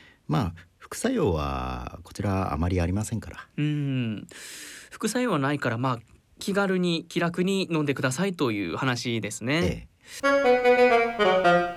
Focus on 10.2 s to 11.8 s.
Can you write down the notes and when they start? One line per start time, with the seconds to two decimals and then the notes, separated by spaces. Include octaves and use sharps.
10.24 C#4
10.44 B3
10.64 B3
10.77 B3
10.91 A#3
11.19 G#3
11.25 F#3
11.44 F3